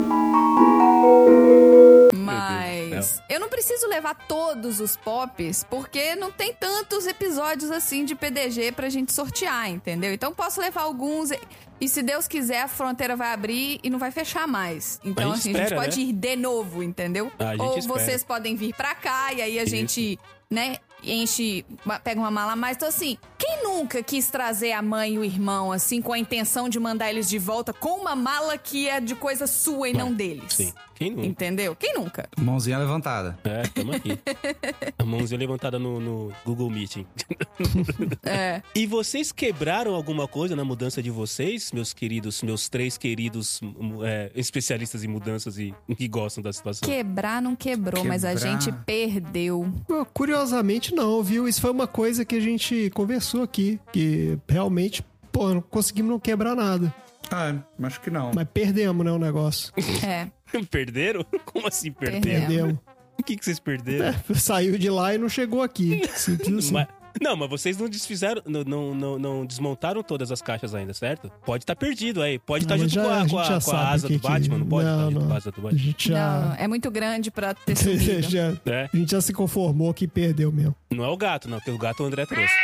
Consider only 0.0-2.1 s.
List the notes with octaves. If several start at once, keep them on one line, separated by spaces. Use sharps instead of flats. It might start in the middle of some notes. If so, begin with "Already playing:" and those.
Already playing: A#3 D#4 G#4
G#5 B5
A#5 C#6
B3 E4 G#4 G#5 B5
F#5 A#5
B4
B3 E4 G#4 A#4
B4
A#4
B4